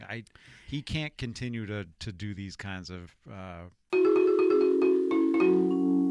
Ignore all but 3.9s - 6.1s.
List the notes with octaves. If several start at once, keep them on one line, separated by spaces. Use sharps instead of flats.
E4 F#4
G#4
F#4
A4
G#4
F#4
C#4 G#4
F#4
F#4 A4
C#4 E4
E4
F#3 F#4
C#4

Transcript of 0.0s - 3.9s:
I he can't continue to to do these kinds of uh,